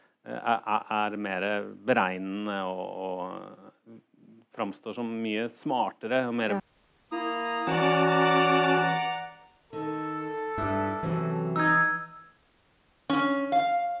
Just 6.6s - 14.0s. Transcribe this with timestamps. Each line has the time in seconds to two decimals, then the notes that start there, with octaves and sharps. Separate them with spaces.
7.12 A#3 E4 A#5 D#6
7.67 E3 C#4 F#4 D5 F#5 A5 A#5 D6
9.73 D#3 A4
10.58 G2 E4
11.03 F#2 C3 E3 F#3
11.56 D#4 E6 G#6
13.10 C#4
13.52 F5